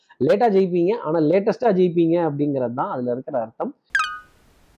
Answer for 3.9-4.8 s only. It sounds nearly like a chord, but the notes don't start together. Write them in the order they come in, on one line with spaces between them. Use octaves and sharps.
G6 D#6 F#6